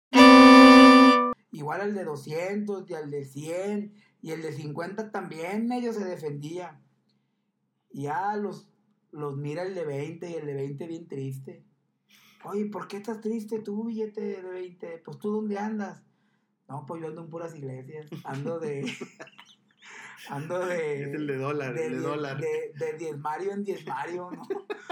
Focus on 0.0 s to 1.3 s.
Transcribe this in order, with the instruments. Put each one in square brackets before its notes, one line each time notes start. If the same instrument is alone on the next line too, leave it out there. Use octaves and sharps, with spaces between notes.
[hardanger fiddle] B3 D5 [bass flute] C4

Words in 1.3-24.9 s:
Igual el de 200 y el de 100 y el de 50 también ellos se defendía. Y ya los, los mira el de 20 y el de 20 bien triste. Oye, ¿por qué estás triste tú, billete de 20? Pues tú, ¿dónde andas? No, pues yo ando en puras iglesias. Ando de. ando de. Es el de dólar, de, el de die- dólar. De, de diezmario en diezmario, ¿no?